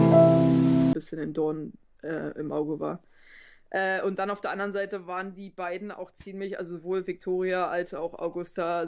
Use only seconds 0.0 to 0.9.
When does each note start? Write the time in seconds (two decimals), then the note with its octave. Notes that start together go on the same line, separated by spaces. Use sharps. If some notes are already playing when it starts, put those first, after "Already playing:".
Already playing: C3 E3 A3
0.12 E5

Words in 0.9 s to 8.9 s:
bisschen in Dorn äh, im Auge war. Äh, und dann auf der anderen Seite waren die beiden auch ziemlich, also sowohl Victoria als auch Augusta,